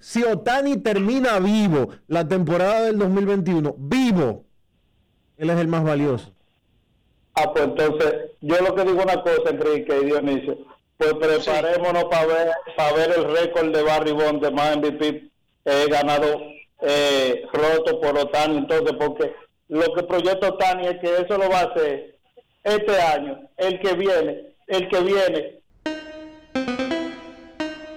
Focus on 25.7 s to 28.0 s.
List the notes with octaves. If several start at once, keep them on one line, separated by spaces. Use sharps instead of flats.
D#4
C4
B3
C4
E4
D#4